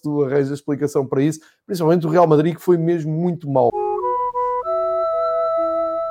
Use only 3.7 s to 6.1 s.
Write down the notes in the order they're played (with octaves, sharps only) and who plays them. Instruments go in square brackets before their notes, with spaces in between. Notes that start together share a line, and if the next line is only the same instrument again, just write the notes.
[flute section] F#4 G#4 G#5
C#6
B4 B5
B4
B4 B5
F#4 E5 E6
B4
E4